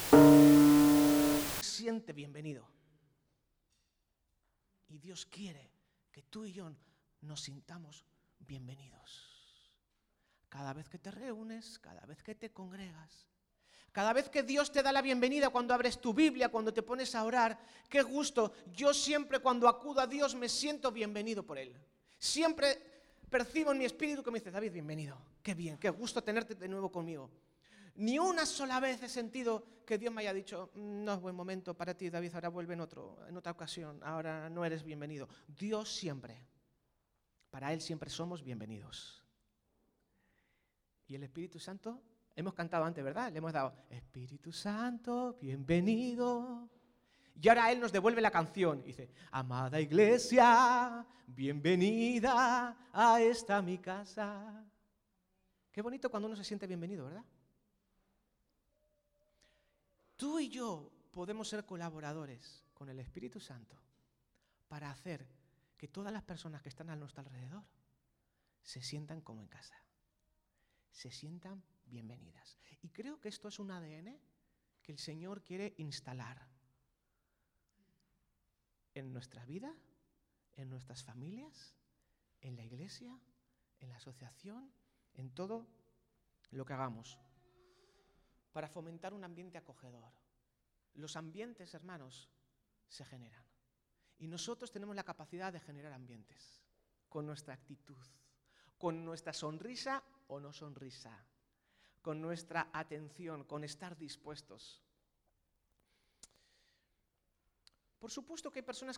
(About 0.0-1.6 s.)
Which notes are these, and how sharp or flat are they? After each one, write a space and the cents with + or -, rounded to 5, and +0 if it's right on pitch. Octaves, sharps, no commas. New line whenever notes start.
D3 +0 A#4 +5 D#5 +10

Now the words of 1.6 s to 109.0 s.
siente bienvenido. Y Dios quiere que tú y yo nos sintamos bienvenidos. Cada vez que te reúnes, cada vez que te congregas, cada vez que Dios te da la bienvenida cuando abres tu Biblia, cuando te pones a orar, qué gusto. Yo siempre cuando acudo a Dios me siento bienvenido por Él. Siempre percibo en mi espíritu que me dice, David, bienvenido. Qué bien, qué gusto tenerte de nuevo conmigo. Ni una sola vez he sentido que Dios me haya dicho, mm, no es buen momento para ti, David, ahora vuelve en, otro, en otra ocasión, ahora no eres bienvenido. Dios siempre, para Él siempre somos bienvenidos. Y el Espíritu Santo Hemos cantado antes, ¿verdad? Le hemos dado, Espíritu Santo, bienvenido. Y ahora Él nos devuelve la canción. Dice, amada iglesia, bienvenida a esta mi casa. Qué bonito cuando uno se siente bienvenido, ¿verdad? Tú y yo podemos ser colaboradores con el Espíritu Santo para hacer que todas las personas que están a nuestro alrededor se sientan como en casa, se sientan bienvenidas. Y creo que esto es un ADN que el Señor quiere instalar en nuestra vida, en nuestras familias, en la iglesia, en la asociación, en todo lo que hagamos, para fomentar un ambiente acogedor. Los ambientes, hermanos, se generan. Y nosotros tenemos la capacidad de generar ambientes con nuestra actitud, con nuestra sonrisa o no sonrisa, con nuestra atención, con estar dispuestos. Por supuesto que hay personas